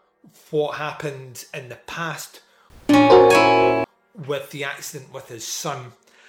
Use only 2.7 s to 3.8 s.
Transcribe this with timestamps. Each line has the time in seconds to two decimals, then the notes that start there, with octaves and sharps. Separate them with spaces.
2.89 A#2 C#4 D4
3.10 F#4 A#4 C5
3.30 E4 C#5 G#5